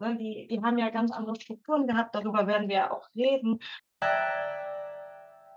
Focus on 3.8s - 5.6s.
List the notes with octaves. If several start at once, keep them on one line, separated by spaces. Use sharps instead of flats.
D5 E5 G5 A#5 F#6 G#6